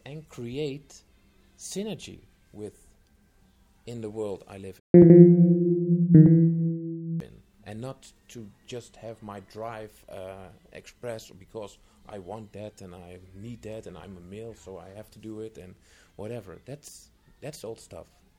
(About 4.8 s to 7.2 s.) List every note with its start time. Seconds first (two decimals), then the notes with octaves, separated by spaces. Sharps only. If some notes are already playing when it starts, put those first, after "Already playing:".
4.94 F3
5.02 E3
5.10 F3
6.14 D#3
6.26 E3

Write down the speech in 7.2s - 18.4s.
in, and not to just have my drive uh, expressed because I want that and I need that and I'm a male, so I have to do it and whatever. That's that's old stuff